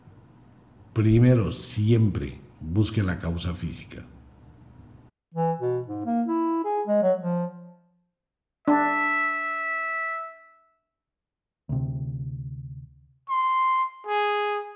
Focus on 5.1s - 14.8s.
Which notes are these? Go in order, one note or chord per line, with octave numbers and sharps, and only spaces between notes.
E3
B2
G#2
A#3
E4
G#4
G#3
F#3
F3
D4 E5
D2 C3
C6
G#4